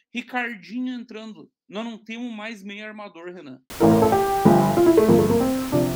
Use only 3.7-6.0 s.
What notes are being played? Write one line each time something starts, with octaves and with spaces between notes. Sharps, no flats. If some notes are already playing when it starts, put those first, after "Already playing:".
A1 A2 E3 A#4
A#4
A4
G4
G1 G2 F3
F4
E4
A3
G1 G2 F3 A#3
A3
A#3
C4
C3 F3 D4